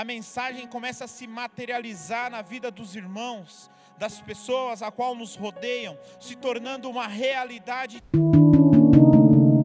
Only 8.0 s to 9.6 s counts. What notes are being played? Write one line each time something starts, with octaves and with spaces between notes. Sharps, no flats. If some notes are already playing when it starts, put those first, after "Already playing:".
D#3 E4
D#3 D4
D#3 C#4
A#3 D4
C#3 D#4
A3
C#3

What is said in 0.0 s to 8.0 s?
mensagem começa a se materializar na vida dos irmãos, das pessoas a qual nos rodeiam, se tornando uma realidade